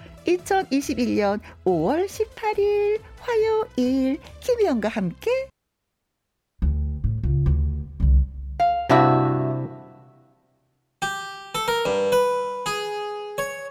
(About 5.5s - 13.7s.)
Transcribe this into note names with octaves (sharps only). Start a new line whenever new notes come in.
D2
A2
C#2
D2
C2 D3
F5
G2 C3 D4 E4 F#4 E5
G4
A4
A#4
G2
B4
G#4
C#5